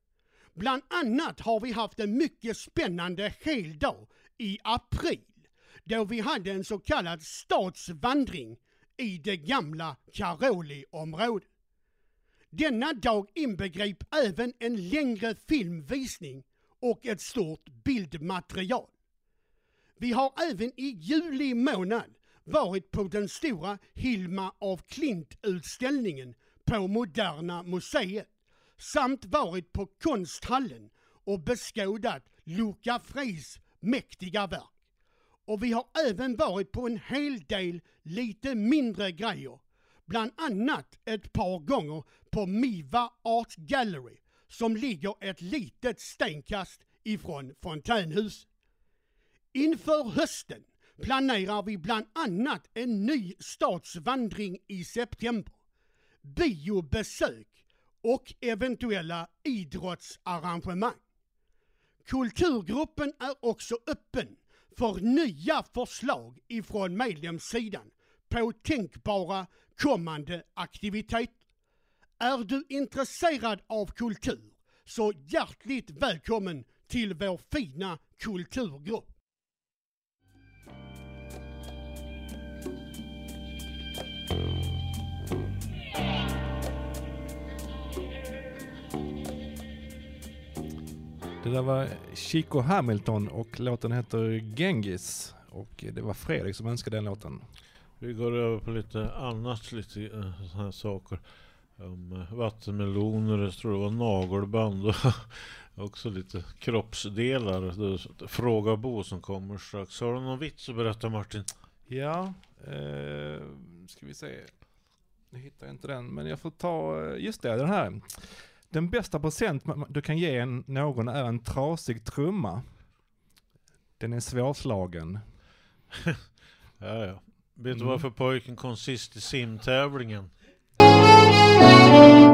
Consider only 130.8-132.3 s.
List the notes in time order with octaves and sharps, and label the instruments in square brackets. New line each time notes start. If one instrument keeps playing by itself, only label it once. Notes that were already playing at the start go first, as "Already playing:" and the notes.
Already playing: [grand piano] G#2 E3 G#3 C#4 [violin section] G#4
[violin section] A4
G#4
[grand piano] B2 A3 C#4 E4 [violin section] F#4
[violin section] D4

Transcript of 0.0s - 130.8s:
Bland annat har vi haft en mycket spännande heldag i april då vi hade en så kallad stadsvandring i det gamla Karoli-området. Denna dag inbegrep även en längre filmvisning och ett stort bildmaterial. Vi har även i juli månad varit på den stora Hilma af Klint-utställningen på Moderna Museet samt varit på Konsthallen och beskådat Luca Fries mäktiga verk. Och vi har även varit på en hel del lite mindre grejer. Bland annat ett par gånger på Miva Art Gallery som ligger ett litet stenkast ifrån Fontänhus. Inför hösten planerar vi bland annat en ny stadsvandring i september, biobesök och eventuella idrottsarrangemang. Kulturgruppen är också öppen för nya förslag ifrån medlemssidan på tänkbara kommande aktiviteter. Är du intresserad av kultur så hjärtligt välkommen till vår fina kulturgrupp. Det där var Chico Hamilton och låten heter Genghis. Och det var Fredrik som önskade den låten. Vi går över på lite annat, lite uh, sådana här saker. Um, vattenmeloner, jag tror det var nagelband och också lite kroppsdelar. Fråga Bo som kommer strax. Har du någon vits att berätta Martin? Ja, eh, ska vi se. Nu hittar jag inte den, men jag får ta, eh, just det, den här. Den bästa present du kan ge en, någon är en trasig trumma. Den är svårslagen. ja, ja. Vet du mm. varför pojken kom sist i simtävlingen?